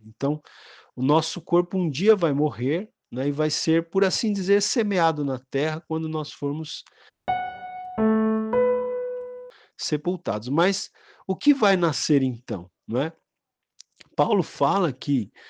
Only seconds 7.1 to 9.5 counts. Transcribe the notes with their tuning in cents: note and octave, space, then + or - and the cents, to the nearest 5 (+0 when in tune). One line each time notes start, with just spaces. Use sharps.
F#5 -15
A3 -5
B4 +10